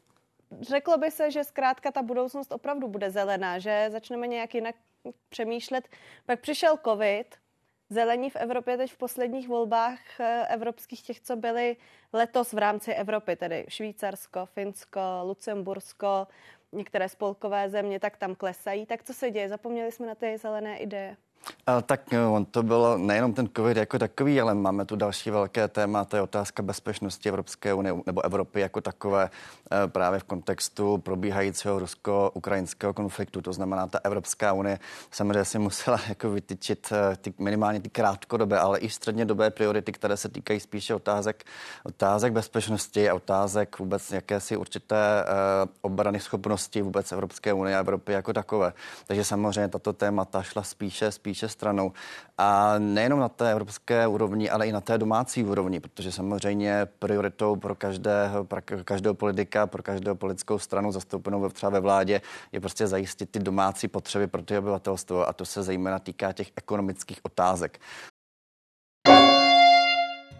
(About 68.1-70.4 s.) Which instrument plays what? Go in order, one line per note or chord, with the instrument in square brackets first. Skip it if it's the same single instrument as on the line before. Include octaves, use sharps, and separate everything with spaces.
[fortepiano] C#4 C#5 F#5 [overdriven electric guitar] F5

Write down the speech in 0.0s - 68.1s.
řeklo by se, že zkrátka ta budoucnost opravdu bude zelená, že začneme nějak jinak přemýšlet. Pak přišel covid, zelení v Evropě teď v posledních volbách eh, evropských těch, co byly letos v rámci Evropy, tedy Švýcarsko, Finsko, Lucembursko, některé spolkové země, tak tam klesají. Tak co se děje? Zapomněli jsme na ty zelené ideje. Tak no, on to bylo nejenom ten covid jako takový, ale máme tu další velké téma, to je otázka bezpečnosti Evropské unie nebo Evropy jako takové eh, právě v kontextu probíhajícího rusko-ukrajinského konfliktu. To znamená, ta Evropská unie samozřejmě si musela jako vytyčit eh, ty, minimálně ty krátkodobé, ale i střednědobé priority, které se týkají spíše otázek, otázek bezpečnosti a otázek vůbec jakési určité obrany schopnosti vůbec Evropské unie a Evropy jako takové. Takže samozřejmě tato témata šla spíše, spíše spíše stranou. A nejenom na té evropské úrovni, ale i na té domácí úrovni, protože samozřejmě prioritou pro každého, pro každého politika, pro každou politickou stranu zastoupenou třeba ve vládě je prostě zajistit ty domácí potřeby pro ty obyvatelstvo a to se zejména týká těch ekonomických otázek.